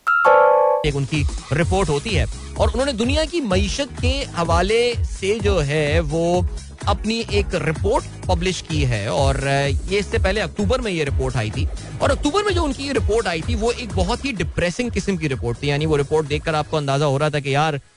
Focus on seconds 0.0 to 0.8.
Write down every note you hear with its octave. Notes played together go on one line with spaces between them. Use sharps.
E6 F6
B4 C5 D5 G#5 A5 C#6